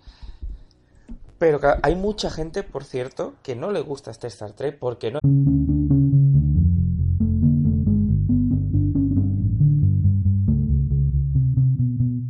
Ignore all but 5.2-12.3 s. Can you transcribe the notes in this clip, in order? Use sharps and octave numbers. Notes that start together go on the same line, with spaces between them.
C#3 C#4
D2 C#4
D2 D4
C#3 C#4
C#3
D2
F2
F1
F1
F1 A3
D3 A#3
F1 A3
G1 G#3
G1
G1 B3
G1 C4
G1 D4
G1 C#4
C#4
G2 C4
A1
D3
G2
G2
G2
C#2 A3
C#2
C#2
C#2
C3
C3
B2
B2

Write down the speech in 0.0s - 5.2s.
pero hay mucha gente, por cierto, que no le gusta este Star Trek porque no